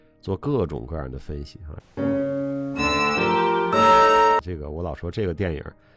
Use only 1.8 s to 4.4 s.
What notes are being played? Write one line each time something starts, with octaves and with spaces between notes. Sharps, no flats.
C#3 C#4
D2 D3 E6
F3 G4 A#4
A3 D#4 C#5 A#5 E6